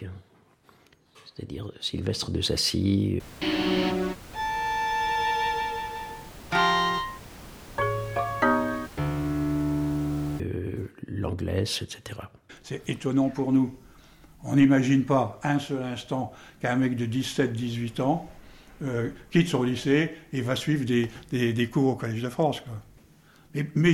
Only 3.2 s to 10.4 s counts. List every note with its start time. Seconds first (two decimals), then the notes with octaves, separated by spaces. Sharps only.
3.42 G2 A#2 F#3 D4 D#4 F4 F#4
4.35 A#4 A5
6.52 F3 G4 A#5 C6
7.78 A2 G#4 C#5
8.16 C#5 F5 D6
8.42 B3 D#4 G4 C#5
8.97 D2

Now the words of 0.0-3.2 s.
Hein c'est-à-dire Sylvestre de Sassy,